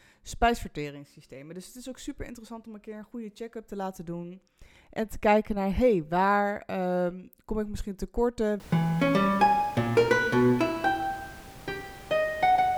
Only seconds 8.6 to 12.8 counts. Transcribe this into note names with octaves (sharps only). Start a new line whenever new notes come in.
E3
C#4
G3
G#5
A#2
A#4
B4
B2
E4
G5
G4
D#5
F#5
F#5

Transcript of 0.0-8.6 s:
spijsverteringssystemen. Dus het is ook super interessant om een keer een goede check-up te laten doen. En te kijken naar, hé, hey, waar um, kom ik misschien tekorten?